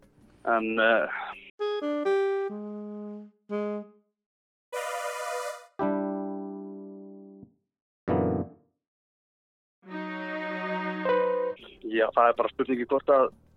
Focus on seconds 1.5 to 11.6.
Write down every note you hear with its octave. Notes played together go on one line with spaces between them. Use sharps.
G#4
D4
G4
G#3
G#3
B4 D5 D#5 F5
G3 D4 E4 G4
F#2 A#2 D3 E3 A#3 B3
F#3 D#4
B4 C5